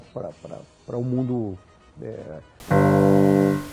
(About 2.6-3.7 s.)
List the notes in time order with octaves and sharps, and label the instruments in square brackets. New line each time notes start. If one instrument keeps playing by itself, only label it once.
[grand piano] G1 [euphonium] G2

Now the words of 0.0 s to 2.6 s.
o um mundo, é,